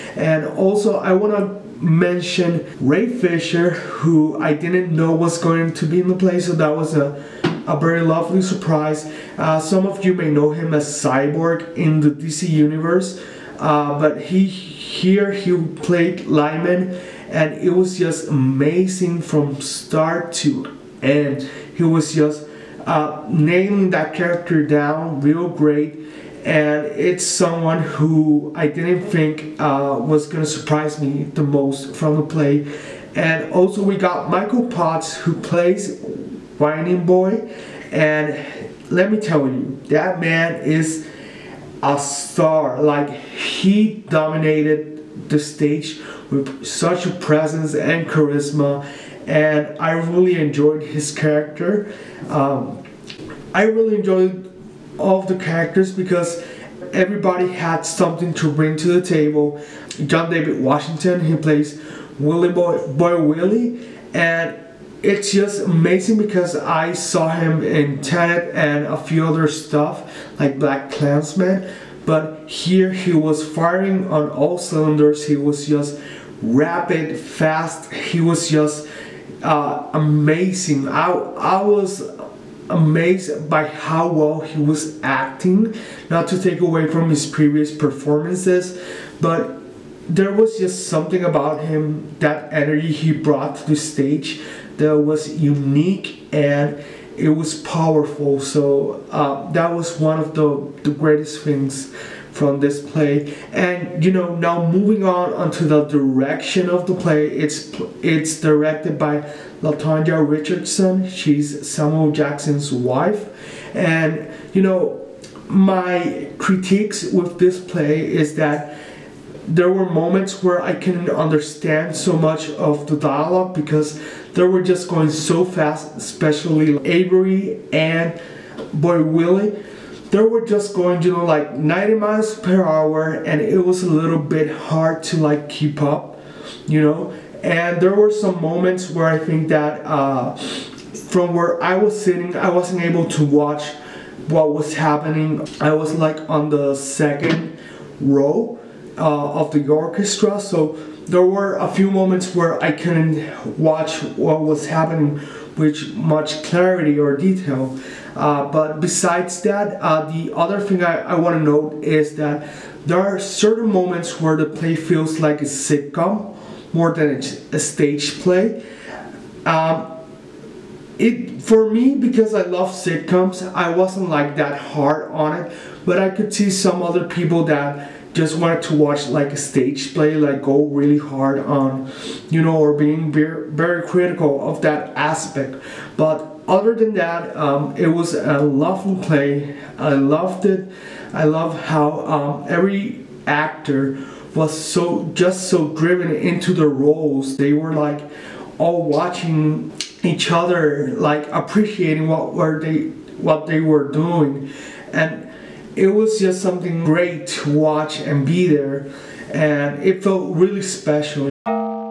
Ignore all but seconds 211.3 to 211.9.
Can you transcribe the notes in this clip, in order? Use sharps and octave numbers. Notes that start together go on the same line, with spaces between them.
A3 A#4 E5 G5 A#5 D6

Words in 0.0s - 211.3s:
And also, I want to mention Ray Fisher, who I didn't know was going to be in the play, so that was a, a very lovely surprise. Uh, some of you may know him as Cyborg in the DC Universe, uh, but he here he played Lymon, and it was just amazing from start to end. He was just uh, nailing that character down real great and it's someone who I didn't think uh, was gonna surprise me the most from the play. And also we got Michael Potts who plays Wining Boy, and let me tell you, that man is a star. Like he dominated the stage with such a presence and charisma, and I really enjoyed his character. Um, I really enjoyed all of the characters because everybody had something to bring to the table. John David Washington, he plays Willie Boy, Boy Willie, and it's just amazing because I saw him in Tenet and a few other stuff like BlacKkKlansman, but here he was firing on all cylinders. He was just rapid, fast. He was just uh, amazing. I I was amazed by how well he was acting, not to take away from his previous performances, but there was just something about him, that energy he brought to the stage that was unique and it was powerful. So uh, that was one of the, the greatest things from this play. And you know, now moving on onto the direction of the play, it's it's directed by Latanya Richardson. She's Samuel Jackson's wife, and you know, my critiques with this play is that there were moments where I couldn't understand so much of the dialogue because they were just going so fast, especially Avery and Boy Willie. They were just going, you know, like 90 miles per hour, and it was a little bit hard to like keep up, you know. And there were some moments where I think that uh, from where I was sitting, I wasn't able to watch what was happening. I was like on the second row uh, of the orchestra, so there were a few moments where I couldn't watch what was happening with much clarity or detail. Uh, but besides that, uh, the other thing I, I want to note is that there are certain moments where the play feels like a sitcom more than a stage play. Um, it for me because I love sitcoms, I wasn't like that hard on it, but I could see some other people that just wanted to watch like a stage play, like go really hard on, you know, or being very, very critical of that aspect. But other than that, um, it was a lovely play. I loved it. I love how um, every actor was so just so driven into the roles. They were like all watching each other, like appreciating what were they what they were doing, and it was just something great to watch and be there and it felt really special.